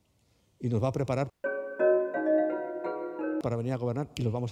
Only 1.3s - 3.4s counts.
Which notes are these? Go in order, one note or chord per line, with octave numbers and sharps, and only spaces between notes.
C#4 G#4 C#5
C#4 F#4 A#4 C#5 D#5
D#4 G#4 C#5 F5
D#5
F5
F4 B4 F#5
F4 G#4 B4 F#5
D#4 A#4 C#5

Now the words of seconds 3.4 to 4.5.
para venir a gobernar y los vamos